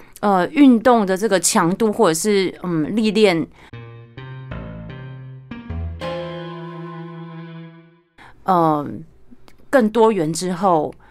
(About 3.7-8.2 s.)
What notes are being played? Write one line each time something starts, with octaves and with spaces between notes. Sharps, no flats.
A#2
C3
A1
C3
A#3
E2
E3 F4 C5 D5 G#5